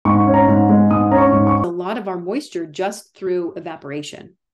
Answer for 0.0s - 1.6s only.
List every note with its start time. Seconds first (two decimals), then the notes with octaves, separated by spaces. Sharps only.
0.05 G#2 C#6
0.27 C#4
0.34 A#5
0.48 G#2
0.70 G#3
0.91 G#2 D#6
1.11 C#4 A#5
1.18 C#6
1.32 G#2
1.47 C#6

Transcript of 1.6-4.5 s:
a lot of our moisture just through evaporation.